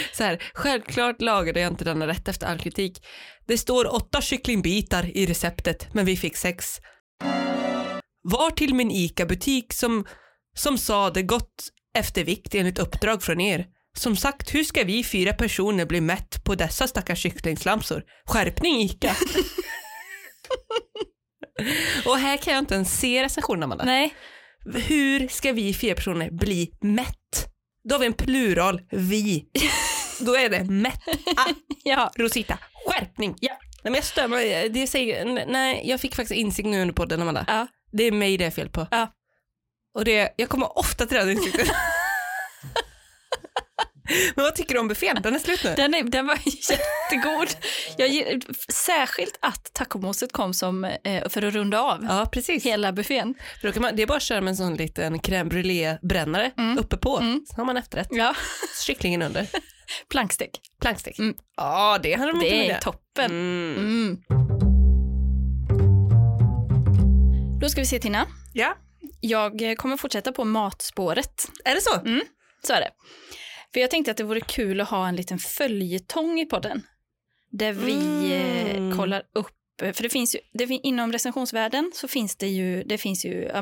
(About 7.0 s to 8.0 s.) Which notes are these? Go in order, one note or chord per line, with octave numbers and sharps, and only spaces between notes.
F#2 F#3 B3 C#4 D5 F5 A#5
D5 E5